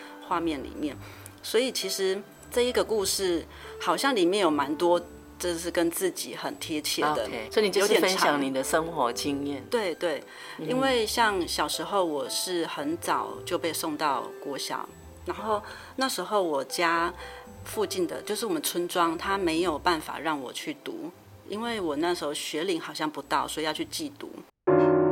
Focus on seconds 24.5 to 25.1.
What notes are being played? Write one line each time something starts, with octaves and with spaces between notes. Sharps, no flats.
F#2 D#3 F#3 D4 F4